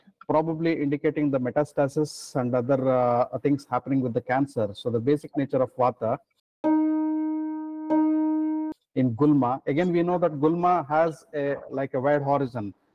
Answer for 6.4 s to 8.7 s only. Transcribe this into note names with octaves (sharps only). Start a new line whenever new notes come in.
D#4
D#4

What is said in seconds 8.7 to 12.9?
in Gulma. Again, we know that Gulma has a like a wide horizon.